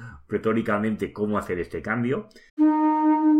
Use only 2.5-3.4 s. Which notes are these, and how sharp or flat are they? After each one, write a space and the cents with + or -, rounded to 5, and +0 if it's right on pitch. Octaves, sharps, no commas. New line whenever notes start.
D#4 -20